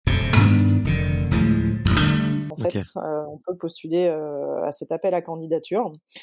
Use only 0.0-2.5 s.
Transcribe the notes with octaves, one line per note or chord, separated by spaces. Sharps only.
D#1 F2 C3
G2 D#3 B3 D4
F1 D3 D#3
D2 A2 F3 G#3
D1 A1 F2
D3 G3 A3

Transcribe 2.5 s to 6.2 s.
En fait, euh, on peut postuler à cet appel à candidature.